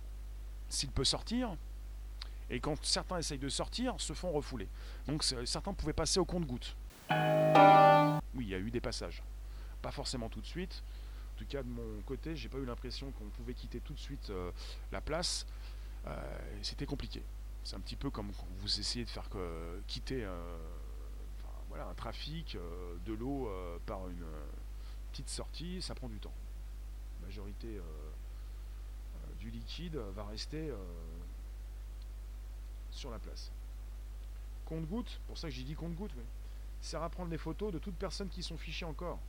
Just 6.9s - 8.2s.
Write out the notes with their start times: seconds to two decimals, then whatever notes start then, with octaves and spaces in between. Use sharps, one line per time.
7.10 G#1 D#3 D#5 F#5 G#5
7.55 G3 D4